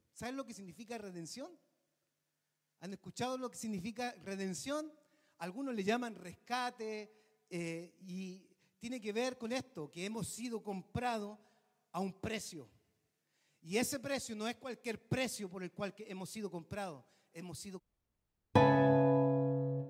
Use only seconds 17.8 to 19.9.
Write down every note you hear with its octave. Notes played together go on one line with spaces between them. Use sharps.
C#3 B4 E5 G#5 A5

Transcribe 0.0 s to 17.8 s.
¿Saben lo que significa redención? ¿Han escuchado lo que significa redención? Algunos le llaman rescate eh, y tiene que ver con esto, que hemos sido comprados a un precio. Y ese precio no es cualquier precio por el cual hemos sido comprados, hemos sido